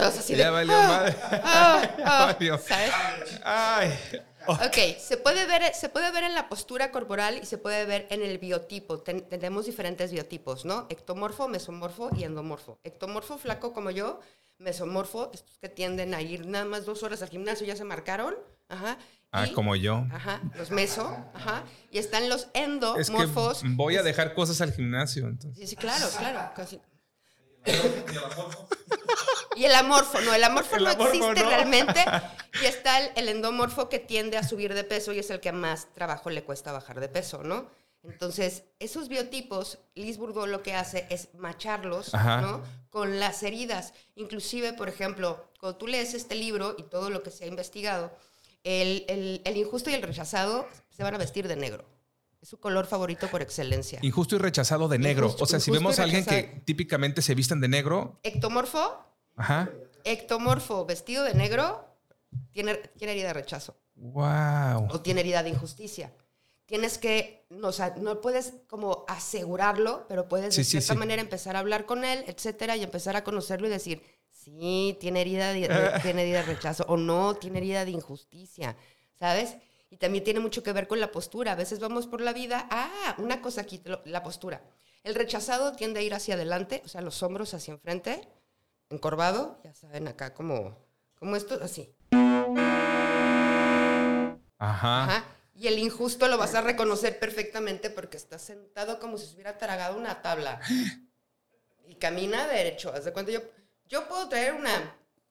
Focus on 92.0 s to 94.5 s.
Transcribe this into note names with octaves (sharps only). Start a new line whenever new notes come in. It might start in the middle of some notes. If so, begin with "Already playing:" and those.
B2 B3
E3 D4 D#4